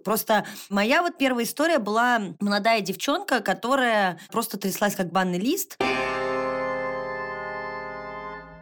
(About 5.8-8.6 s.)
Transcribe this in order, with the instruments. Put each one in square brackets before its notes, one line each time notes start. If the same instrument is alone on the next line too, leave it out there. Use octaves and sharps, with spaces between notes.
[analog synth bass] A1 [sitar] C3 [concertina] G#3 A5 C6 [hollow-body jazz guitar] C4 G4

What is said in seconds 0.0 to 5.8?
Просто моя вот первая история была молодая девчонка, которая просто тряслась как банный лист.